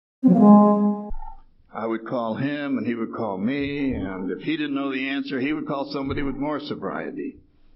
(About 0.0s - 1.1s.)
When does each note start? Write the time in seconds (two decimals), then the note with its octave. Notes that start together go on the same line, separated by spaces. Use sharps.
0.23 C4
0.28 F#3
0.34 A#3
0.39 G#3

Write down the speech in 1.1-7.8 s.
I would call him and he would call me. And if he didn't know the answer, he would call somebody with more sobriety.